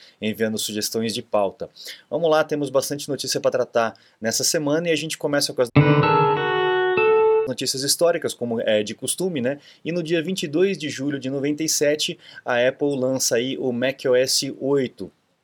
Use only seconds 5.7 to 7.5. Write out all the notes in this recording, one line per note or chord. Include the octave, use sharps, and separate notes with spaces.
D3 D#3 B4
G#4 A#4 A5 E6
F#4
A4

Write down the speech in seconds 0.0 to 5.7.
enviando sugestões de pauta. Vamos lá, temos bastante notícia para tratar nessa semana e a gente começa com as